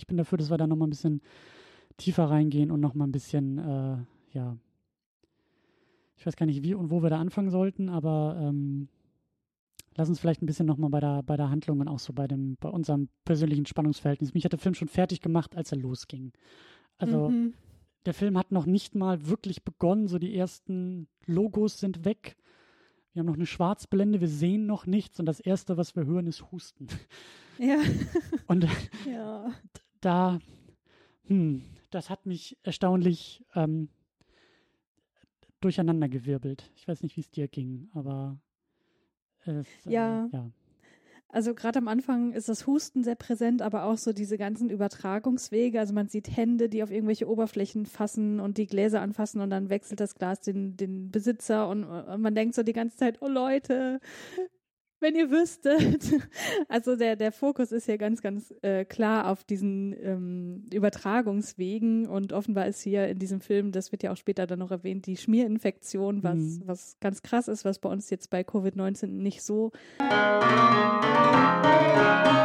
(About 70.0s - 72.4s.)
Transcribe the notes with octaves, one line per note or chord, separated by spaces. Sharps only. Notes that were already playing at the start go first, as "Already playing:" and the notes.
Already playing: B3 C#4
G#3
B2 A#3
A3
A#3
G#3
D3 A3 B3
A#3
B3
F3 G#3 A#3 C4
D3 D#4
E4
D#4
E4
F3 G#3 C#4 D#4
C3 C#4 D#4